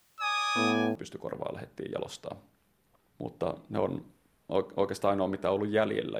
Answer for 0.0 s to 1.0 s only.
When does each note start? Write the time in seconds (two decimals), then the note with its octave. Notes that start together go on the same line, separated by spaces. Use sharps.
0.21 D5 G#5 D#6
0.56 A2 B3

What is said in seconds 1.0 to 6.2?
pystykorvaa lähdettiin jalostaa. Mutta ne on oikeastaan ainoa, mitä on ollut jäljellä.